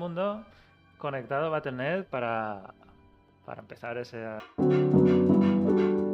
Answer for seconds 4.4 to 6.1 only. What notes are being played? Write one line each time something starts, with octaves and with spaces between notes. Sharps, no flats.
D3 F#3 C4 F#4
F#2 F#3 B3 D4 F#4
G2 E3 B3 E4
G3 D4 F#4 A4 D5